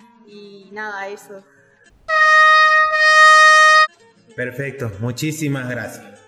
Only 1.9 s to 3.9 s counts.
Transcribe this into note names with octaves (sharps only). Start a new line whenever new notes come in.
D#5
D#5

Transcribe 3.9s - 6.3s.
Perfecto, muchísimas gracias.